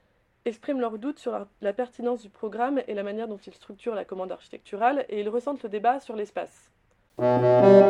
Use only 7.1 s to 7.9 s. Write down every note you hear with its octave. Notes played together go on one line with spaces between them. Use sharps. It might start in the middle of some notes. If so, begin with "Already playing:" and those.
B2
B2
G3